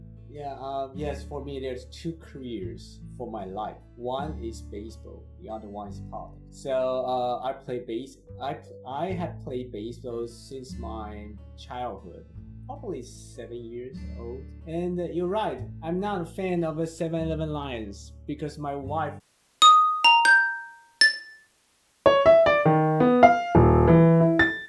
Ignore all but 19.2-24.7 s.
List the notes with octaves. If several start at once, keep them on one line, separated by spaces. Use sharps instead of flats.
D#6
A#5
G6
A6
C#5
E5
D5
D#3
B3
F5
D#1
E3
E4
A6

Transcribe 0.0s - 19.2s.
yeah, um, yes, for me, there's two careers for my life. One is baseball, the other one is politics. So uh, I play base. I I have played baseball since my childhood, probably seven years old. And uh, you're right, I'm not a fan of a 7-Eleven Lions because my wife